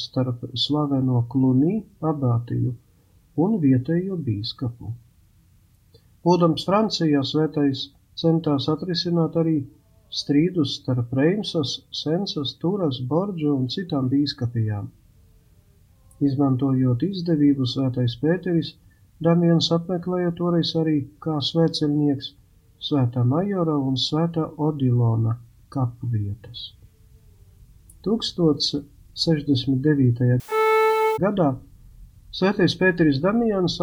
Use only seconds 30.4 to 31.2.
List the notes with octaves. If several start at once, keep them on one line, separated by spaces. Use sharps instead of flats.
A4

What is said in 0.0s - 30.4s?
starp slaveno Klunī abātiju un vietējo bīskapu. Būdams Francijā, svētais centās atrisināt arī strīdus starp Reimsas, Sensas, Turas, Borģu un citām bīskapijām. Izmantojot izdevību, svētais Pēteris Damiens apmeklēja toreiz arī kā svēceļnieks Svētā Majora un Svētā Odilona kapu vietas. 1069.